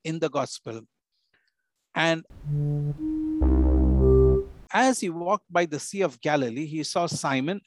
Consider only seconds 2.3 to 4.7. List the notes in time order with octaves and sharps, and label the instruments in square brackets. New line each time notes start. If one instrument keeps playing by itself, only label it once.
[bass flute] D3
D#4
[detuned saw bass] C2
[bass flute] G4